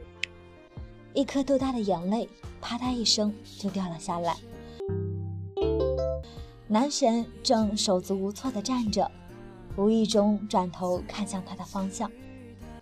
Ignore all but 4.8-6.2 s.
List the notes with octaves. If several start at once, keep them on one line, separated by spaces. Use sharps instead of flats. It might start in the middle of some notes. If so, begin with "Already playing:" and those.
Already playing: G4
G2 E3
G4
D2 D3 E4 A4
G4 C5
C5 E5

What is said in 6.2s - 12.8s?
男神正手足无措地站着，无意中转头看向他的方向，